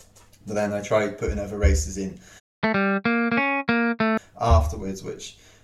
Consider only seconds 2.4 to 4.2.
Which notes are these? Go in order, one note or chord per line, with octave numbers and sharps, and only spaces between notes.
A3
G3
A#3
A#3
C#4
A#3
A3